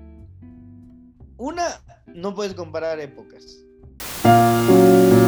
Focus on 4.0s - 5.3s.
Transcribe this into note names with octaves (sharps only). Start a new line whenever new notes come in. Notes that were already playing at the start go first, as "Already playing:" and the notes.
A#2 F5
F#3 C#4
A#2